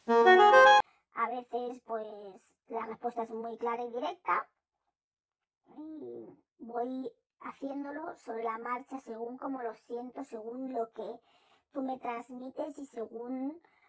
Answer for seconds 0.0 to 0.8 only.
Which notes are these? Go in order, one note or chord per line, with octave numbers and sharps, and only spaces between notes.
A#3
F#4
G#4
C5
G#5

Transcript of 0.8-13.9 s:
A veces pues la respuesta es muy clara y directa. Y voy haciéndolo sobre la marcha según como lo siento, según lo que tú me transmites y según